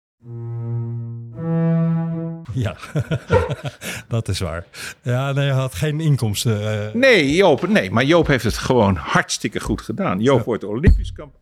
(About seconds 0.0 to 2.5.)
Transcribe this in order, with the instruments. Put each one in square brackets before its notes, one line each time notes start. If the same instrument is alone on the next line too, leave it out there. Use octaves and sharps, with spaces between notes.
[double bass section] A#2
E3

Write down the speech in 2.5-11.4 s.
Ja, dat is waar. Ja, nee, hij had geen inkomsten. eh, Nee, Joop, nee, maar Joop heeft het gewoon hartstikke goed gedaan. Joop wordt Olympisch kampioen.